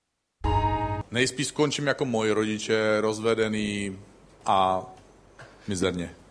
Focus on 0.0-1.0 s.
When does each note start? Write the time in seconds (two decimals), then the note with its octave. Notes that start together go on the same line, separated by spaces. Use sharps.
0.44 A1 G2 D#4 G#4 A#5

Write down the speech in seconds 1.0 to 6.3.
Nejspíš skončím jako moji rodiče, rozvedený a mizerně.